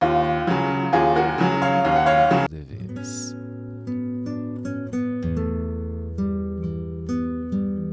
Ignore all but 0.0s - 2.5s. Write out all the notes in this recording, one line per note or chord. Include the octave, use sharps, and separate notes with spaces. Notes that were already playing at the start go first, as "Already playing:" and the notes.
D#2 F4
C#3 F#3
D#2 F4 G#4
F#4 A#4
C#3 F#3
C#5 F5
D#2 F5
F#5
C#5 F5
C#3 F#3